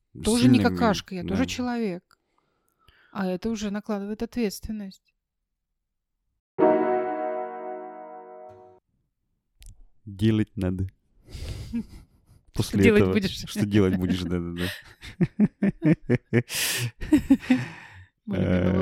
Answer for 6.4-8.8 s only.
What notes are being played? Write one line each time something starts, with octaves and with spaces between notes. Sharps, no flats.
F#3 A#3 D#4 E4 F#4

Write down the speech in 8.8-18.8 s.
Делать надо. После делать этого. будешь? Что делать будешь, да-да-да. Э,